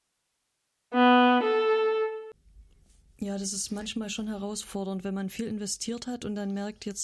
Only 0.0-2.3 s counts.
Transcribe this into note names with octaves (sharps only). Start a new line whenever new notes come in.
B3
A4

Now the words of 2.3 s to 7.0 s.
Ja, das ist manchmal schon herausfordernd, wenn man viel investiert hat und dann merkt, jetzt